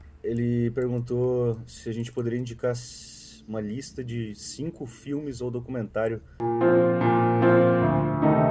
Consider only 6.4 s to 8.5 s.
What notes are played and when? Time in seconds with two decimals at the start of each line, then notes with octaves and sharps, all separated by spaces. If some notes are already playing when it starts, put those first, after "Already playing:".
Already playing: A#2
6.61 F3 C4 F4
7.01 A#2
7.41 F3 C4 F4
7.81 D2
8.22 C3 D#3 A3 D#4